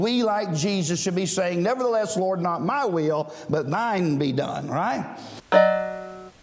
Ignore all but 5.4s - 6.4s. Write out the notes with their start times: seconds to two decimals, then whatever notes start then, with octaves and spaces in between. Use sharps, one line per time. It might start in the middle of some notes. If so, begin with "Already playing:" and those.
5.52 F#3 D5 D#5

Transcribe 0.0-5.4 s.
we, like Jesus, should be saying, Nevertheless, Lord, not my will, but thine be done, right?